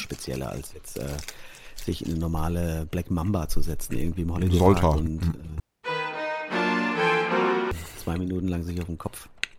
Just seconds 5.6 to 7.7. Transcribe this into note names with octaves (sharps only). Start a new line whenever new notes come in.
D#3 B4
D#4
F#3 A#3 D4 F4 A5 C6
E3 F3 A4 G5 G#5 C6
F3 G3 A#3 C4 F4 F#4